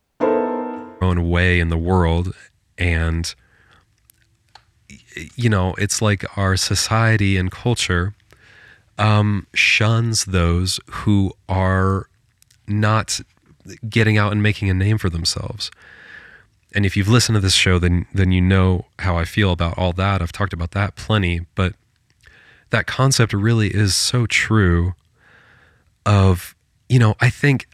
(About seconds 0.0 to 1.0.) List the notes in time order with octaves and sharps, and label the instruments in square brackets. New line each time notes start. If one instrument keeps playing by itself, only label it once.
[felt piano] B3 D#4 E4 A4 A#4 C5